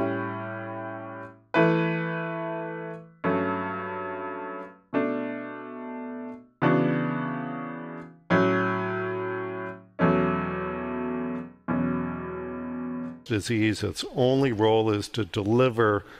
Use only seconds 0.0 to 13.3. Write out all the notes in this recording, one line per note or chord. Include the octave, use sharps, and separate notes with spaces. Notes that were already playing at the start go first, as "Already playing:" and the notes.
Already playing: A2 G3 C#4 E4
E3 A3 E4 B4
G2 F#3 A3 C#4
B2 A3 D4
C#3 E3 B3 D4 F#4
A2 F#3 C#4
E2 B2 F#3 A3 C#4
E2 B2 F#3 C#4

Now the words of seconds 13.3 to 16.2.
disease. Its only role is to deliver